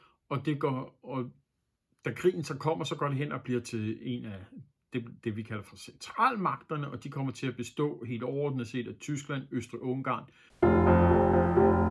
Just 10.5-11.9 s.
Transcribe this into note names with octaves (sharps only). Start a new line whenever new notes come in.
F1 F4
F2
F1
F3
F1 G4